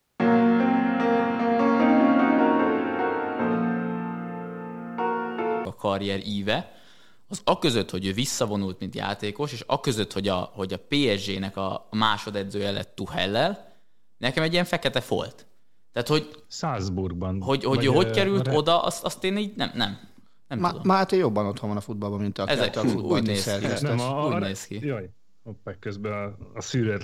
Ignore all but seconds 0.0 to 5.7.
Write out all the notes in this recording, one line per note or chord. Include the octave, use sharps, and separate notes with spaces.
A#2 F#3 A#3
C4
A#3
A#3
A#3
A#3 C#4
C4 D#4
C#4 F4
D#4 F#4
F#4 A#4
A4 C5
F#4 A#4
A#2 F3 A4 C5
F#4 A#4
F4 A4